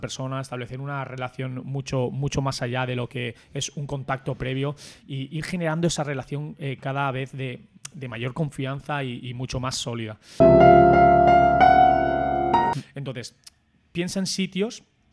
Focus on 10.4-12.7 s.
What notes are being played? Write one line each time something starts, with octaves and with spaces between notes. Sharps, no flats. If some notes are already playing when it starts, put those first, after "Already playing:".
Already playing: C#2 C3 F3 E5
F5
F5
F5
F#5
A#5